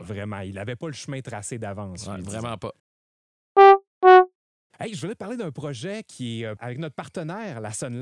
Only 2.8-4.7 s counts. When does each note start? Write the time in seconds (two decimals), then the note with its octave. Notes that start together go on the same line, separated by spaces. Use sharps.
3.57 G4
4.04 F#4